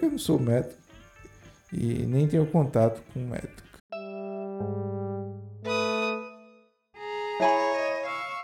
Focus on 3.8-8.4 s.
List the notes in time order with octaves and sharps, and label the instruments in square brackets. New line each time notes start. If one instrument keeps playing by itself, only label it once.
[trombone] G3 [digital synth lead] E5
[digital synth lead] G#2
[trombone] A3 [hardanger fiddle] B4 D#6
[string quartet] G#4 A#5
[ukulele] E4 G#5 B5 [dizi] C#5
[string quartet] D#5
F5 C#6 E6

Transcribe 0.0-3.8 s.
eu não sou médico e nem tenho contato com médico.